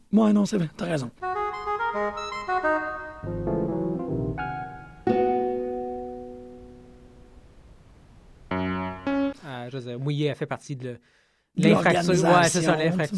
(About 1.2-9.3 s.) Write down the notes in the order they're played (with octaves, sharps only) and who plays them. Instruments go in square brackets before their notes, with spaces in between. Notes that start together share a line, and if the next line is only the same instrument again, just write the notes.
[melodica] F#4
G#4
C6
G#4
A#4
G#3
E6
C6
F#4
D#4
[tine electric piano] G#1 F3
C#3 E3 F3 G#3 A3
E3 F#3
C4 F4
A#1 C3 D#3
F#5 G#5 F6 G#6
[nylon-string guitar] B3 F#4
[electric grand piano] F#2
C#4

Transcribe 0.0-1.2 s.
Moi, non, c'est vrai, t'as raison.